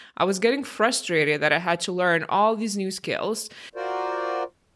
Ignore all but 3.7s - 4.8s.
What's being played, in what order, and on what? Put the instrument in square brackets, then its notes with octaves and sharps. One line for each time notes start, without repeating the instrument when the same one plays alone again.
[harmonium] F4 F#4 A#4 C5 D5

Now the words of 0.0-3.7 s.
I was getting frustrated that I had to learn all these new skills.